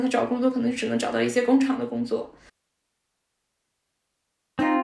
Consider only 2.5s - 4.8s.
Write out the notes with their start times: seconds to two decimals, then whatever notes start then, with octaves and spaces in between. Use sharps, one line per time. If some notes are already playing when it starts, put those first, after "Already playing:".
4.59 C4 D#4 F4